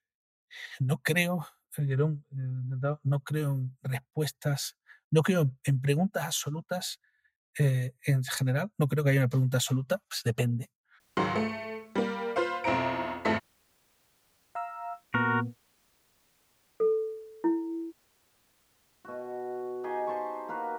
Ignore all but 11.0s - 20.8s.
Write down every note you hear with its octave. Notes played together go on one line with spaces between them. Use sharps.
C#2 G#2 D#3 F#3 C6
A3
G3 A#3
F4 B4 C5 F5
B1 F2 C4 E4 A#5 D7
G#1 F2 A3 E4 A5 B6
F5 A#5 E6
A#2 A#3 B3 F#4 A#4
A4
E4
B2 F#4
D#4 G4 G#4 D#5
C5 A5 C6 C#6
A#3 F#4 A#4 B4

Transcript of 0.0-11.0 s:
No creo, eh, no creo en respuestas, no creo en preguntas absolutas eh, en general, no creo que haya una pregunta absoluta, pues depende.